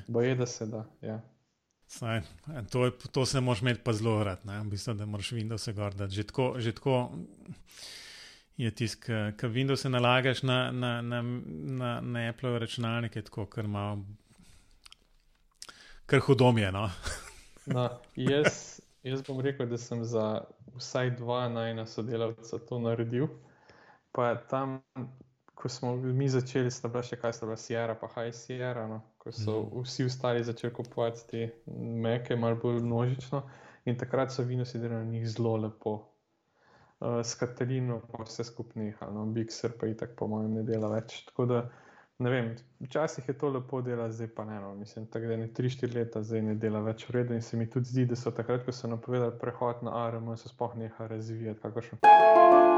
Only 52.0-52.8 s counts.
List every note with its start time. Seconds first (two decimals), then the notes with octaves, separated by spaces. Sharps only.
52.03 A3 G#5
52.20 A3
52.35 F4
52.52 D4